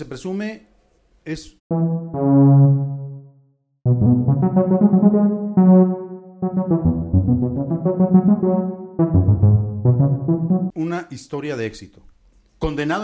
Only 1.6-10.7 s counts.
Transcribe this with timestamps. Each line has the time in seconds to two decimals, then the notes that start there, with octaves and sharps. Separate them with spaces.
1.71 E3
2.14 C#3
3.86 B2
4.01 G#2
4.06 B2
4.28 C#3
4.42 F#3
4.56 F#3
4.71 F#3
4.81 G#3
4.93 F#3
5.02 G#3
5.13 G#3
5.57 F#3
6.42 F#3
6.57 F#3
6.71 E3
6.85 E2
7.13 F#2
7.28 B2
7.42 B2
7.56 C#3
7.70 E3
7.85 F#3
8.00 F#3
8.14 F#3
8.28 G#3
8.43 F#3
8.99 E3
9.14 F#2
9.28 G#2
9.42 G#2
9.85 B2
9.99 C#3
10.28 E3
10.50 F#3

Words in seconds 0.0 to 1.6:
se presume es